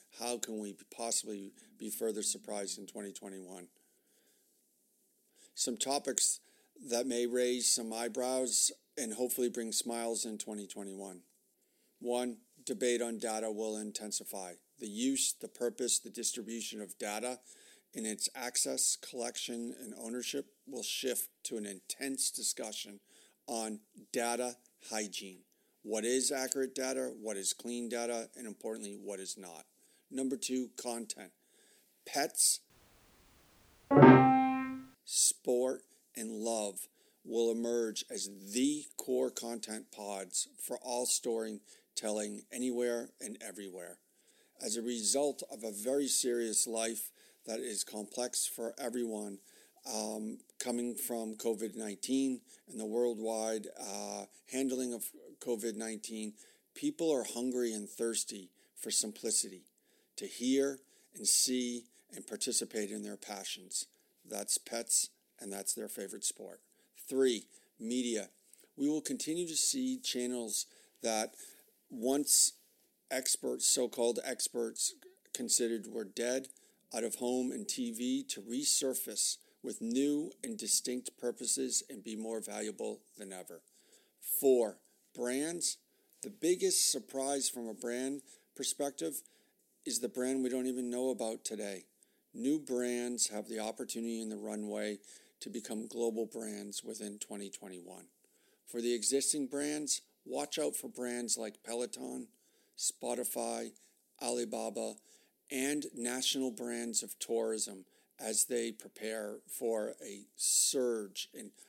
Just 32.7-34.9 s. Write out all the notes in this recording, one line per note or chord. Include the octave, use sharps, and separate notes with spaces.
C#4
D3
C3
C4